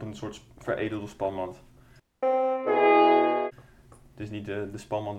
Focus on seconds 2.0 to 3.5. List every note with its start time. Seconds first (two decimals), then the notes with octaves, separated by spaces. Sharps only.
2.22 C4
2.66 B2 E4 G#4